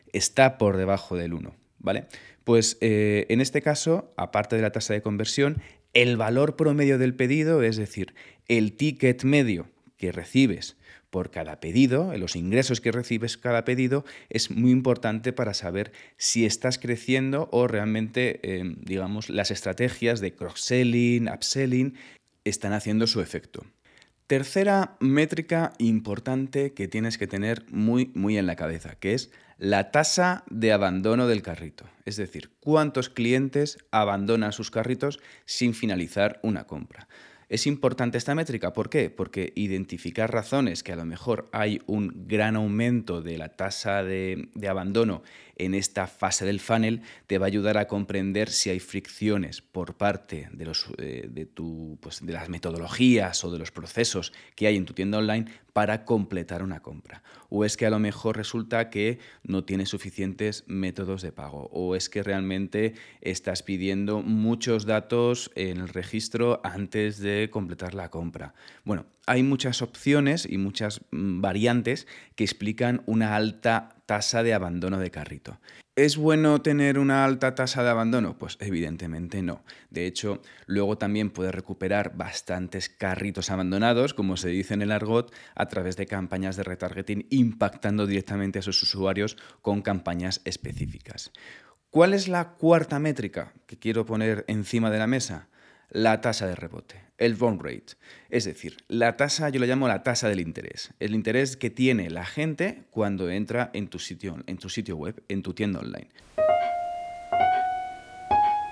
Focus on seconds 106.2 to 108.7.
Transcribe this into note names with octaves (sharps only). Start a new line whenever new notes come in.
D#5
F5
F5
F#5
G#5